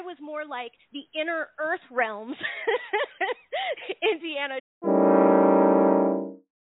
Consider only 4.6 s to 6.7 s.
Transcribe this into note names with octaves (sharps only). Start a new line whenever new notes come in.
G3 A3 C#4 D#4 E4 A#4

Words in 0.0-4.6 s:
was more like the inner Earth realms, Indiana